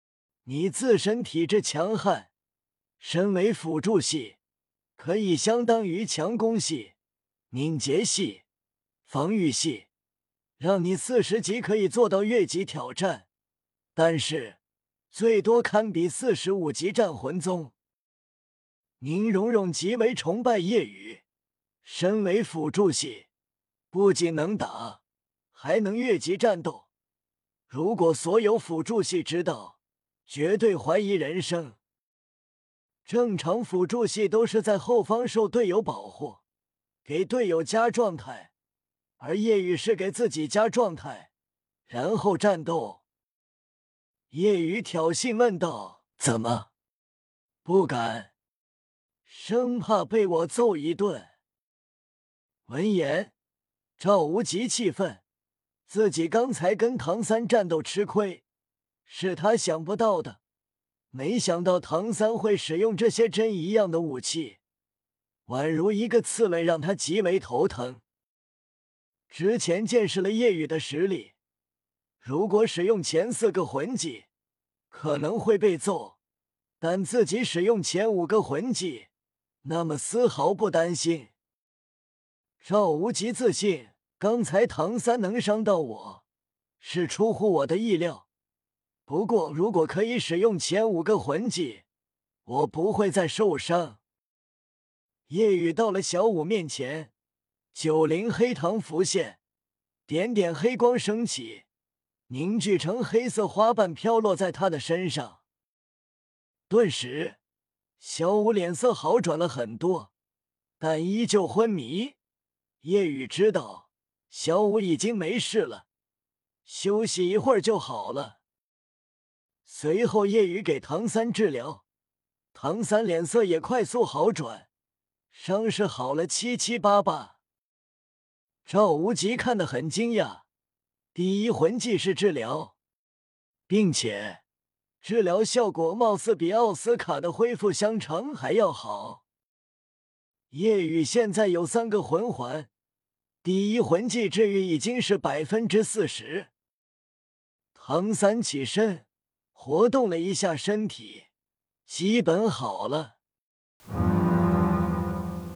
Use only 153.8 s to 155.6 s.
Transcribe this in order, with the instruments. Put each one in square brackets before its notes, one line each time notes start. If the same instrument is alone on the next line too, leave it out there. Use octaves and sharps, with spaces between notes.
[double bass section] E2 G2 F3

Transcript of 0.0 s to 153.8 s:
你自身体质强悍，身为辅助系，可以相当于强攻系、敏捷系、防御系，让你四十级可以做到越级挑战，但是最多堪比四十五级战魂宗。宁荣荣极为崇拜叶雨，身为辅助系，不仅能打，还能越级战斗。如果所有辅助系知道，绝对怀疑人生。正常辅助系都是在后方受队友保护，给队友加状态，而叶雨是给自己加状态，然后战斗。叶雨挑衅问道：“怎么不敢？生怕被我揍一顿？”闻言，赵无极气愤。自己刚才跟唐三战斗吃亏，是他想不到的。没想到唐三会使用这些针一样的武器，宛如一个刺猬，让他极为头疼。之前见识了叶雨的实力，如果使用前四个魂技，可能会被揍；但自己使用前五个魂技，那么丝毫不担心。赵无极自信。刚才唐三能伤到我，是出乎我的意料。不过，如果可以使用前五个魂技，我不会再受伤。夜雨到了小五面前，九灵黑糖浮现，点点黑光升起，凝聚成黑色花瓣飘落在他的身上。顿时，小五脸色好转了很多，但依旧昏迷。夜雨知道。小五已经没事了，休息一会儿就好了。随后，叶雨给唐三治疗，唐三脸色也快速好转，伤势好了七七八八。赵无极看得很惊讶，第一魂技是治疗，并且治疗效果貌似比奥斯卡的恢复香肠还要好。夜雨现在有三个魂环。第一魂技治愈已经是百分之四十。唐三起身，活动了一下身体，基本好了。